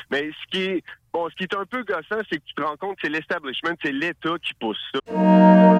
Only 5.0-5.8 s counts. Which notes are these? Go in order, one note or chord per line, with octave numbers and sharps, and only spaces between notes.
F#3 A#3 D#4